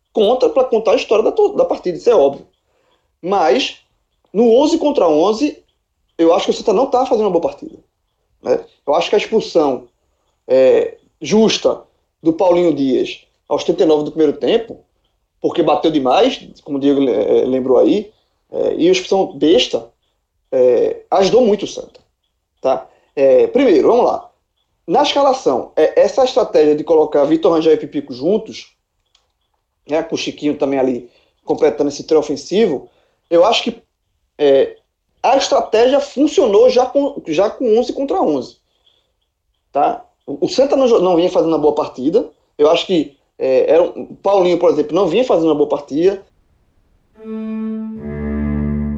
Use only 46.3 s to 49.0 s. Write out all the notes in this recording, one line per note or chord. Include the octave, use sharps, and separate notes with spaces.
A3
D2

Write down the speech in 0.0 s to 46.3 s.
conta para contar a história da, da partida, isso é óbvio. Mas, no 11 contra 11, eu acho que o Santa não está fazendo uma boa partida. Né? Eu acho que a expulsão é, justa do Paulinho Dias aos 39 do primeiro tempo, porque bateu demais, como o Diego é, lembrou aí, é, e a expulsão besta é, ajudou muito o Santa. Tá? Primeiro, vamos lá. Na escalação, essa estratégia de colocar Vitor Rangel e Pipico juntos, né, com o Chiquinho também ali completando esse trio ofensivo, eu acho que a estratégia funcionou já com, já com 11 contra 11. Tá? O, Santa não, não vinha fazendo uma boa partida. Eu acho que é, era, Paulinho, por exemplo, não vinha fazendo uma boa partida.